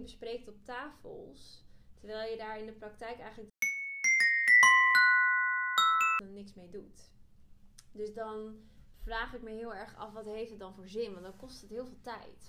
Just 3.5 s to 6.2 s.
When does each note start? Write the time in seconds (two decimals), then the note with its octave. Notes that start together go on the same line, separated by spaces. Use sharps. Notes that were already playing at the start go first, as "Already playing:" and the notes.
3.62 C#7
4.04 C7
4.20 A#6
4.48 B6
4.63 C6
4.95 F#6
5.78 E6
6.01 E7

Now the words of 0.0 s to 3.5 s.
bespreekt op tafels. Terwijl je daar in de praktijk eigenlijk